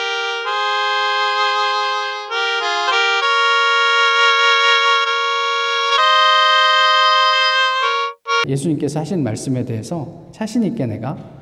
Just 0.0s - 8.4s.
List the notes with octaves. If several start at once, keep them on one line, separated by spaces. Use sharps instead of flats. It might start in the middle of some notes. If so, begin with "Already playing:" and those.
Already playing: G4 A#4
G#4 C5
G4 A#4
F4 G#4
C5
G4 A#4
A#4 C#5
A#4 C#5
C#5
C5 D#5
A#4 C#5
A#4 C#5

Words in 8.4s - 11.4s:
예수님께서 하신 말씀에 대해서 자신있게 내가